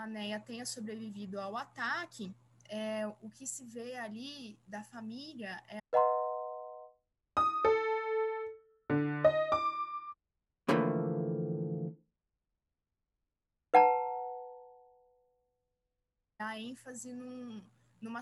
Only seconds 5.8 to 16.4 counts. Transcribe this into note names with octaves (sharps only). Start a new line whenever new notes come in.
B4 D#5 F#5 A#5 C6
D#6
A4
D3
D#5
D6
A2 D3 E3 F3 A3 A#3
B4 F#5 A5 A#5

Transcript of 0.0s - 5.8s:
Neia tenha sobrevivido ao ataque, é, o que se vê ali da família é